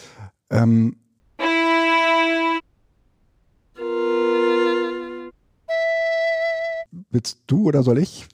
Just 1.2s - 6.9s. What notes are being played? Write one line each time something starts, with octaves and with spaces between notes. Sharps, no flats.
E4
B3 F4 A#4
E5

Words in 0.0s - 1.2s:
Ähm,